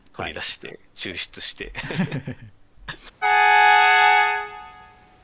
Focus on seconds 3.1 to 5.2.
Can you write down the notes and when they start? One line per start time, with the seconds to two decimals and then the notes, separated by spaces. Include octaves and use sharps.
3.24 G#4 F#5 G#5 A5